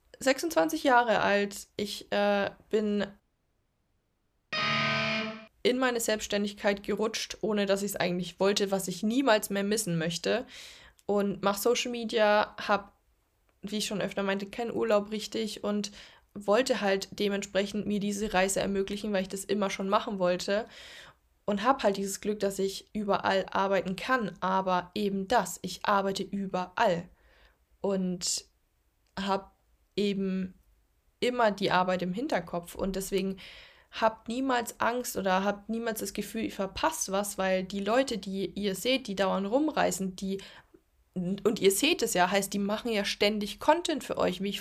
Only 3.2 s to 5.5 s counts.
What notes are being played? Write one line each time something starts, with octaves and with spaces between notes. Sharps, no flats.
A3 D#5